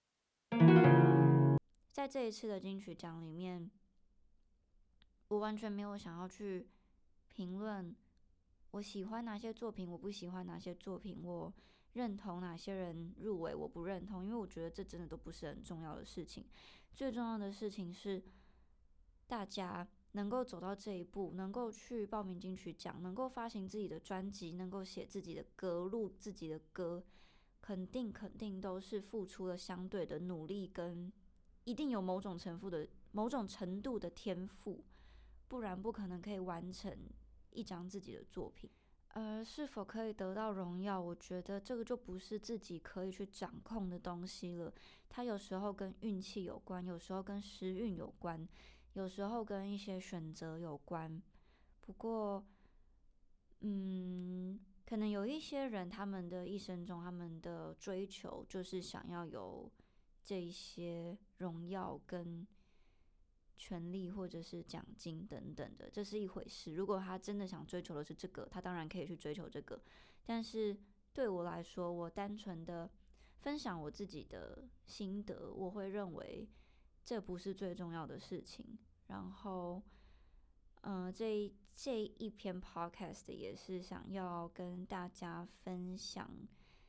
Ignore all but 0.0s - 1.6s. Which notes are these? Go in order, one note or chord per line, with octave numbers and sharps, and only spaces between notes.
A#3
E3
F#4
F4
C#3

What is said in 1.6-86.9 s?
在这一次的金曲奖里面。我完全没有想要去评论我喜欢哪些作品，我不喜欢哪些作品，我认同哪些人入围，我不认同，因为我觉得这真的都不是很重要的事情。最重要的事情是，大家能够走到这一步，能够去报名金曲奖，能够发行自己的专辑，能够写自己的歌，录自己的歌，肯定肯定都是付出了相对的努力，跟一定有某种程度的某种程度的天赋。不然不可能可以完成一张自己的作品，而是否可以得到荣耀，我觉得这个就不是自己可以去掌控的东西了。它有时候跟运气有关，有时候跟时运有关，有时候跟一些选择有关。不过，嗯，可能有一些人，他们的一生中，他们的追求就是想要有这一些荣耀跟。权利或者是奖金等等的，这是一回事。如果他真的想追求的是这个，他当然可以去追求这个。但是对我来说，我单纯的分享我自己的心得，我会认为这不是最重要的事情。然后，嗯，这这一篇 podcast 也是想要跟大家分享，